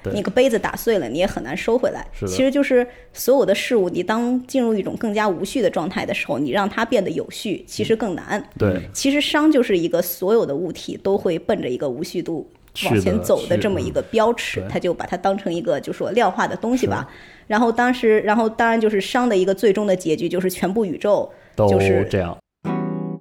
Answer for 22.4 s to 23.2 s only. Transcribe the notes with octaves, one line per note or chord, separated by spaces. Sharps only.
E3 G3 B3 C#4 F#4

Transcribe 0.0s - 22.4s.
对你个杯子打碎了，你也很难收回来。其实就是所有的事物，你当进入一种更加无序的状态的时候，你让它变得有序，其实更难。对其实熵就是一个所有的物体都会奔着一个无序度往前走的这么一个标尺对，他就把它当成一个就说量化的东西吧。然后当时，然后当然就是商的一个最终的结局就是全部宇宙都就是这样。